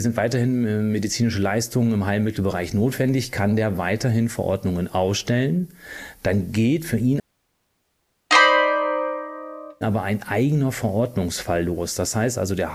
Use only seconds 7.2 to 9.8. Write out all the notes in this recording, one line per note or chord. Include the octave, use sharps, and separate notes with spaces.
D#4 C5 D5 B5